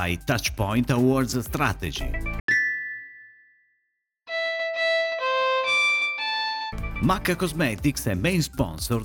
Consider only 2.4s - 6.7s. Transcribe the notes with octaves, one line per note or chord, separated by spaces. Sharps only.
A6 B6
E5
E5
C5
D6
A5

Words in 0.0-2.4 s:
ai Touchpoint Awards Strategy.